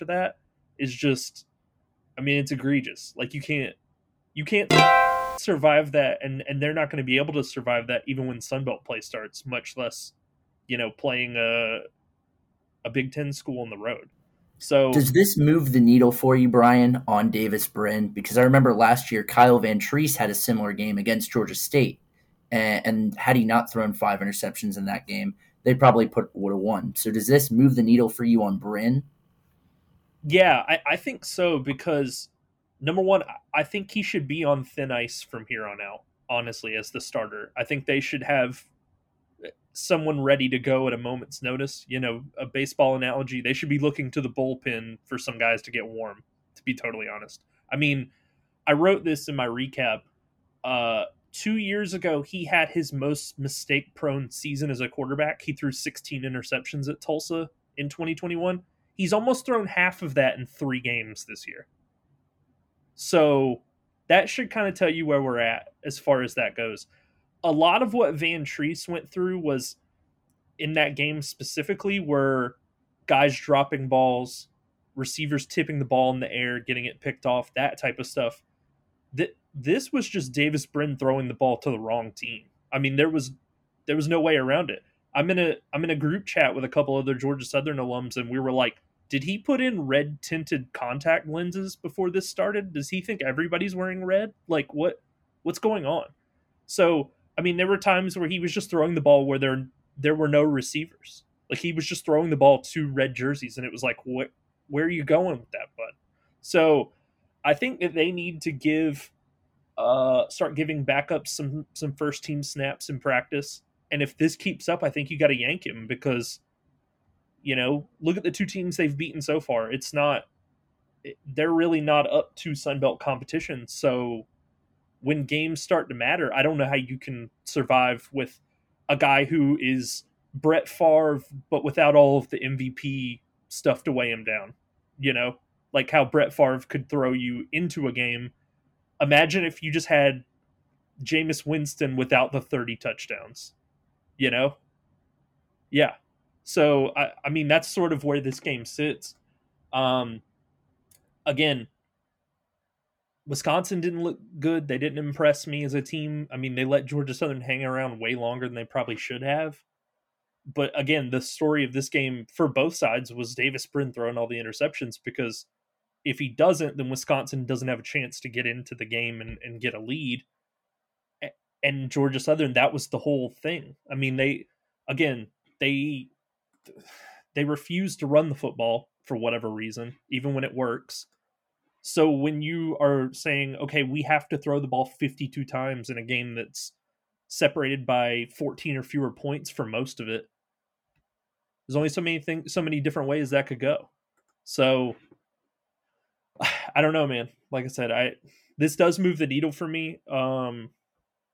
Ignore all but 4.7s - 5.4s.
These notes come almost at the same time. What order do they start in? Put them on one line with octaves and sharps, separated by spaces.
F5 E5 C5 G5